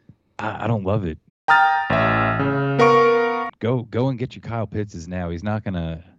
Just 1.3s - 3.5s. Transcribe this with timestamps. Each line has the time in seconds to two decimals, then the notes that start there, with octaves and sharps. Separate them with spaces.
1.48 G5 A#5 D#6 F6 A6
1.90 A1 E5
2.39 C#3
2.79 B3 A#4 F5 C#6 D7